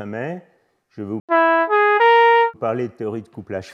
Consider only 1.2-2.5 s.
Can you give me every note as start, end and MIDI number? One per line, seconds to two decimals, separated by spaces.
1.30 1.63 64
1.70 2.00 68
2.00 2.45 70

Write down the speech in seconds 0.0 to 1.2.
mai, je vais vous